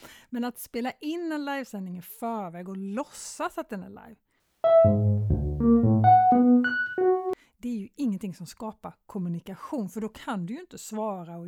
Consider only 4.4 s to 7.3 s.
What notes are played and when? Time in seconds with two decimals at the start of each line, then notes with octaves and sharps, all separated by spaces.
4.64 E5
4.85 G#2
5.30 D2
5.60 A#3
5.83 A2
6.04 F#5
6.32 B3
6.64 F#6
6.98 F#4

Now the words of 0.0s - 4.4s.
Men att spela in en livesändning i förväg och låtsas att den är live,